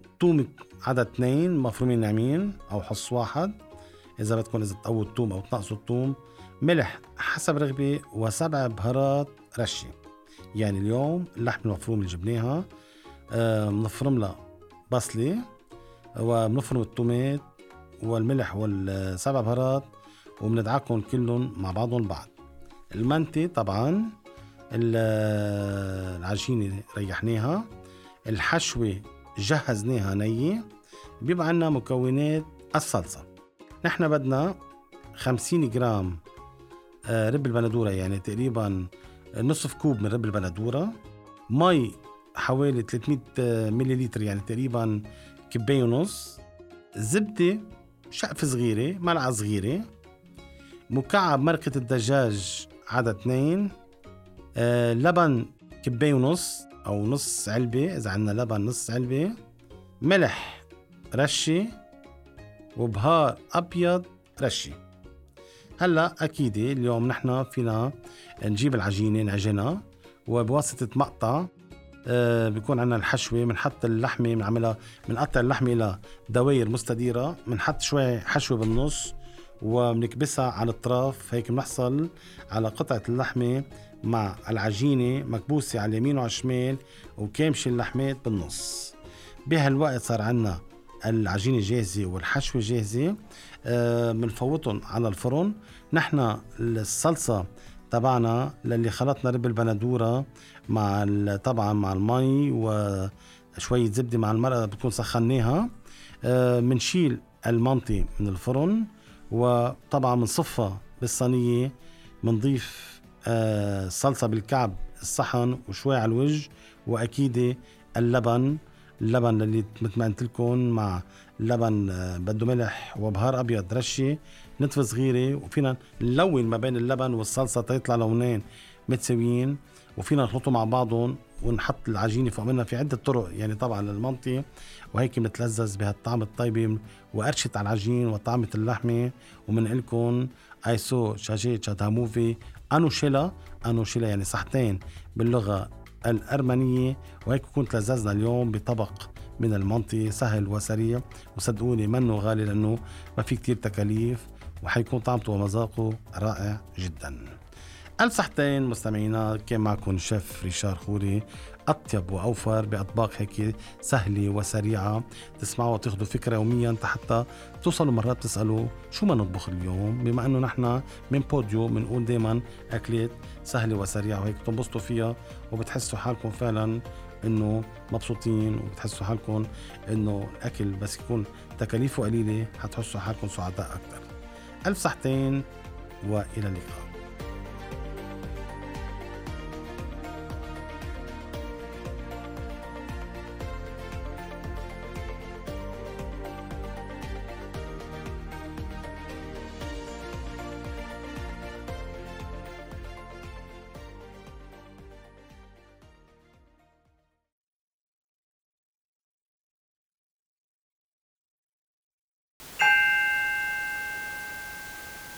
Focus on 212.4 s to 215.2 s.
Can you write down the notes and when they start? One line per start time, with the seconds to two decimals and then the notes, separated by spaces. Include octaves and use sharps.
212.59 G#5 G6 C7 E7 F7